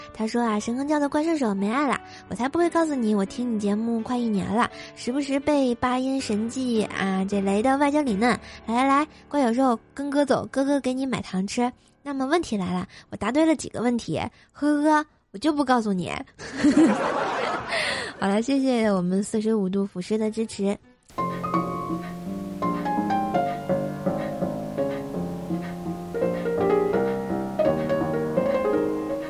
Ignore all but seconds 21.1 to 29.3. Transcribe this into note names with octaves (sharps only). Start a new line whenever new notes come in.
F1 C6
D#6
F3 C#6
F3
G2
A#1 C6
G#5
G#2
G5
G1 F5
G1
G#1
G#1
C#3 C#5
F2
F3
F3
A#4
A#1 C5
A#4
A#1 G4
G#4
C2 A#4
C2
D#5
D#2 C#5
C#5
D#2
A#4
G#1 C5
C#5
C5
G#4
D#3 A#4
C#5